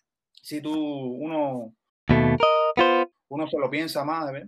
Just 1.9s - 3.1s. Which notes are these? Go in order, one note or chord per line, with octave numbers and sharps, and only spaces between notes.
D#2 B2 A3
A#4 D#5
B3 F4 C5